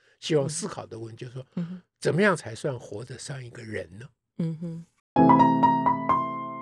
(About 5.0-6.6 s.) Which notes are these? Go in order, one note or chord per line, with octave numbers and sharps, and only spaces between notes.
C3 E3 A3 C4 G#5
B5
A#5
A#5
B5
C6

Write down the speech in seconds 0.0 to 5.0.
希望思考的问题就是说，怎么样才算活得像一个人呢？嗯哼。